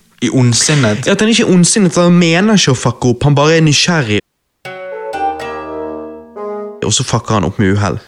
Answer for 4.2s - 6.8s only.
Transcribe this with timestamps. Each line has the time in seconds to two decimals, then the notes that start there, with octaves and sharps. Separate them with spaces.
4.65 F#3
4.92 A4 B4 C#5
5.13 D#2 D4 G5
5.40 A#3 E5
6.36 G#3